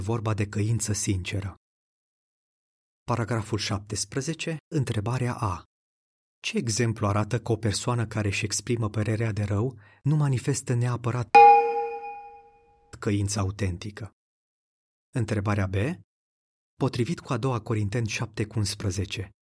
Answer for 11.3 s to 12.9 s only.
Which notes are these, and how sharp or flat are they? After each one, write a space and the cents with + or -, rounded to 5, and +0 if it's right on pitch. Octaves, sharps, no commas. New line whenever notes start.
A#4 +0 G#5 -25